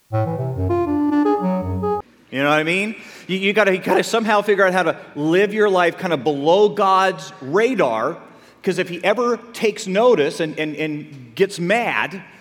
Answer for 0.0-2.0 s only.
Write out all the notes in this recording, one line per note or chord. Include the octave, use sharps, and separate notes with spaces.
A2
E3
C3
F#2
F4
D4
D4
G#4
F#3
F#2
G#4